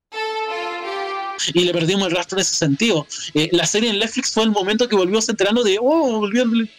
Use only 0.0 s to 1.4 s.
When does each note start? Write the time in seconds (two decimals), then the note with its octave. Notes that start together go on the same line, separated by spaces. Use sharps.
0.14 A4
0.49 F4
0.84 G4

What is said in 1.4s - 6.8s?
y le perdimos el rastro en ese sentido. Eh, la serie en Netflix fue el momento que volvimos enterando de, oh, volvió